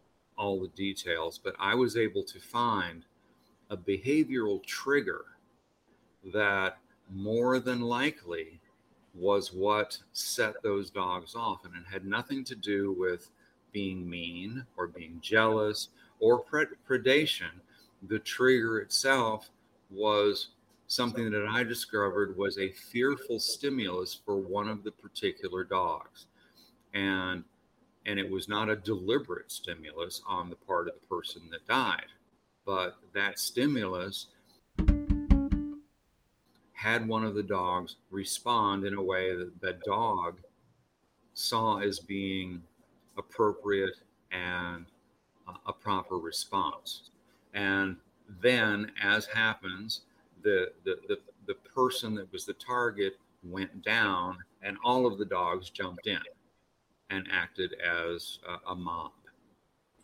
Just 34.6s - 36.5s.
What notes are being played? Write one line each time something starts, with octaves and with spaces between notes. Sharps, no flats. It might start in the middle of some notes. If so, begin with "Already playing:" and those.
D#4
D4
D4
C#4
D4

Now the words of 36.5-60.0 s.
had one of the dogs respond in a way that the dog saw as being appropriate and a proper response. And then, as happens, the, the, the, the person that was the target went down, and all of the dogs jumped in and acted as a, a mob.